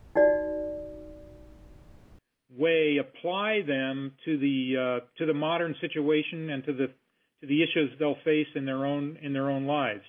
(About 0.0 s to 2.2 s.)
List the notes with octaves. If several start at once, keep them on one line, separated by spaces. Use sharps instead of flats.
D#4 F#4 D5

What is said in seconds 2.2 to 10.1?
way apply them to the uh, to the modern situation and to the to the issues they'll face in their own in their own lives.